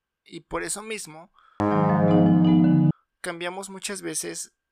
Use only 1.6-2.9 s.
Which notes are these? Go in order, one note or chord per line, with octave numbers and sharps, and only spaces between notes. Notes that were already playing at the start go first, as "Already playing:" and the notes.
Already playing: G#2
D#3 F#3
F3
G#3 B3 D#4
F3
G#3 B3 D#4
D3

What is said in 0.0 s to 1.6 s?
y por eso mismo